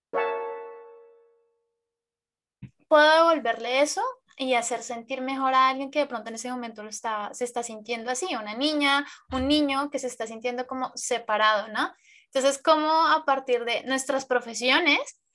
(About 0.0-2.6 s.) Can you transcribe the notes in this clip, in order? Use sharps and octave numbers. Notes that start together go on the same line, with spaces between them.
A#4 C#5 E5 F#5 A5